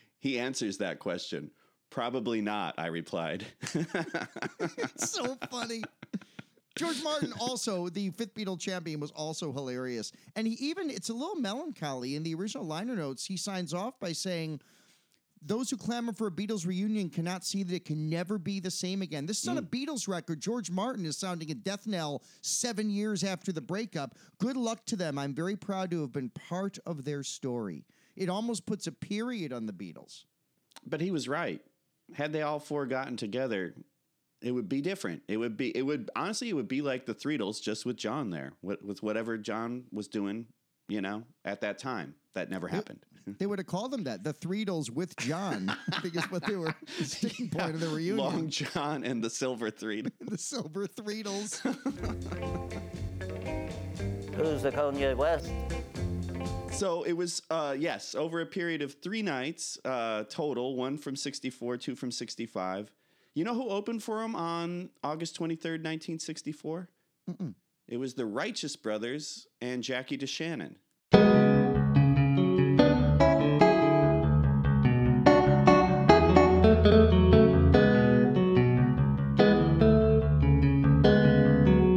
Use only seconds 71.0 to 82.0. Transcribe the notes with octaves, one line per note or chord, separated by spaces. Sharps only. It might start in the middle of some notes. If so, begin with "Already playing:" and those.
F#3 G#3 B3
C#3
C#2
C#2
C#3
C#3
F#3
C#3
D2 B3 D4
D2
D2 C#4 E4
D3
F#3 E4 G#4
D3
D2
D2
C#2
C#2
B2
C#2
C#2 D4 F#4
C#2
F#3 D4 F#4
C#2
E2 E4 G#4
F#3
D4 F#4
E2
A3
E2
G#3
E2 A3
F#3
C#3 A3
E2
C#2 G#3 B3
B2
C#2
F#3
B2
C#2
C#2
C#2
E3 G#3 B3
D2
D2 A3
D2
D2
C#3
C#3
D2
D2 G#3 B3
C#3
D2
F#3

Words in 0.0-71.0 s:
He answers that question. Probably not, I replied. it's so funny. George Martin also, the fifth Beatle champion, was also hilarious. And he even, it's a little melancholy in the original liner notes. He signs off by saying, those who clamor for a Beatles reunion cannot see that it can never be the same again. This is not a mm. Beatles record. George Martin is sounding a death knell seven years after the breakup. Good luck to them. I'm very proud to have been part of their story. It almost puts a period on the Beatles. but he was right. Had they all four gotten together, it would be different. It would be. It would honestly. It would be like the Threedles, just with John there, with, with whatever John was doing. You know, at that time, that never happened. They would have called them that. The Threedles with John, I think is what they were the sticking point of the reunion. Long John and the Silver Threed. the Silver Threedles. Who's the Kanye West? So it was, uh, yes, over a period of three nights uh, total, one from 64, two from 65. You know who opened for him on August 23rd, 1964? Mm-mm. It was the Righteous Brothers and Jackie DeShannon.